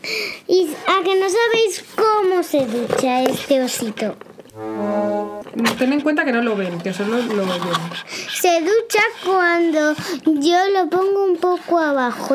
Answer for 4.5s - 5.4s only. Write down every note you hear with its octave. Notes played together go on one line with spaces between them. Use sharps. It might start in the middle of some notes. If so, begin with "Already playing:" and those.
A2
G#3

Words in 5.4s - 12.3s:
Ten en cuenta que no lo ven, que solo lo oyen. Se ducha cuando yo lo pongo un poco abajo.